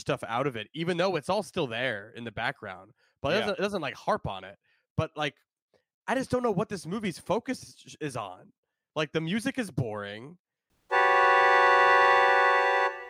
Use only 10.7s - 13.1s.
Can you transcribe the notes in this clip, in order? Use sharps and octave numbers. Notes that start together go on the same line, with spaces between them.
F#4 G4 B4 C#5 A5